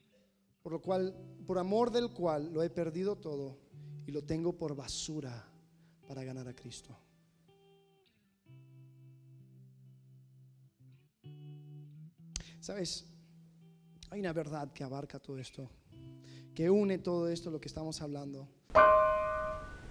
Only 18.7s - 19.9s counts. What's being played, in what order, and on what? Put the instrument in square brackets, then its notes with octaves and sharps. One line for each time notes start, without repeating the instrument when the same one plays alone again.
[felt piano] D#5 C6 D6 F#6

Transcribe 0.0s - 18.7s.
por lo cual, por amor del cual lo he perdido todo y lo tengo por basura para ganar a Cristo. ¿Sabes? Hay una verdad que abarca todo esto, que une todo esto, lo que estamos hablando.